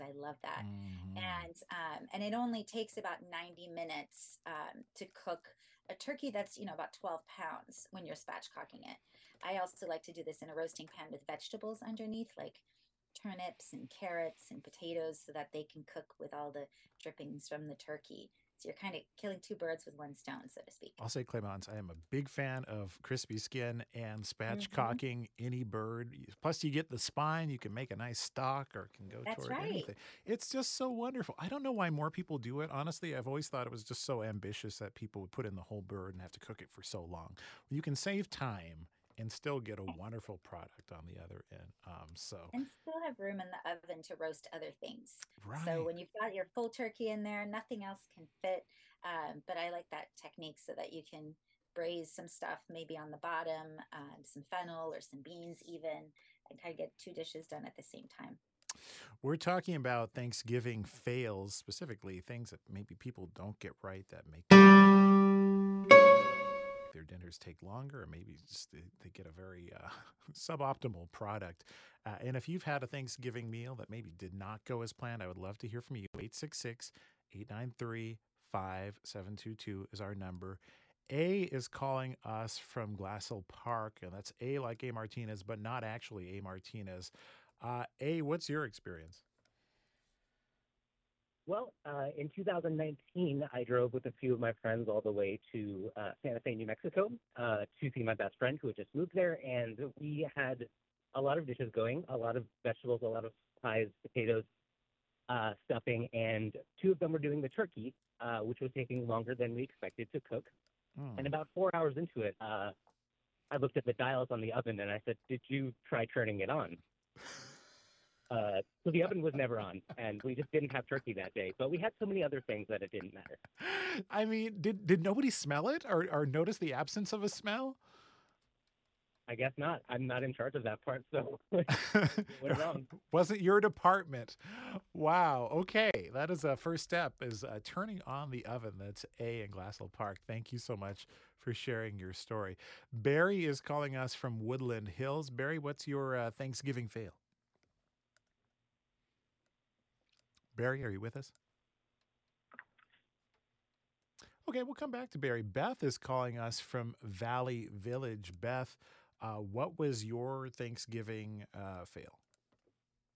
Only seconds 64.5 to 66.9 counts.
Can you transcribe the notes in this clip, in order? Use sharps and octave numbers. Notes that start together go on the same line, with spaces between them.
G3
C#5